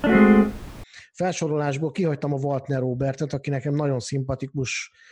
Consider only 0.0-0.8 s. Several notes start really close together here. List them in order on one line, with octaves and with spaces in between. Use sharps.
D4 A3 F#4 C4 G#3